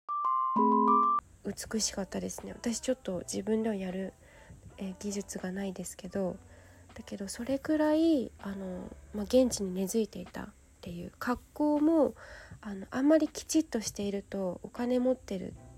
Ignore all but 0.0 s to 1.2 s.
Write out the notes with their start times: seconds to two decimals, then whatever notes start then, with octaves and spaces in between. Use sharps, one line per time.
0.09 D6
0.25 C6
0.56 A3 C4 G#4 B5
0.72 C6
0.88 D6
1.03 D6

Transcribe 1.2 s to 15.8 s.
美しかったですね私ちょっと自分ではやる、え技術がないですけどだけどそれくらいあの、まあ、現地に根付いていたっていう格好もあのあんまりきちっとしているとお金持ってる